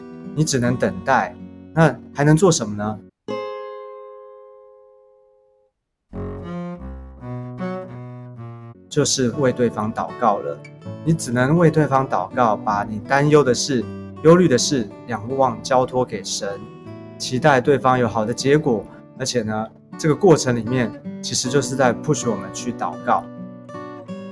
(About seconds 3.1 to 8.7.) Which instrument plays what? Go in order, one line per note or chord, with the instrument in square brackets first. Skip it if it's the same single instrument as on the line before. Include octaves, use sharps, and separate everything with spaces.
[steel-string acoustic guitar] G#4 C5
[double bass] F#1
F3
C2
B2
F#3
B2
A#2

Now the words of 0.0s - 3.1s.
你只能等待，那还能做什么呢？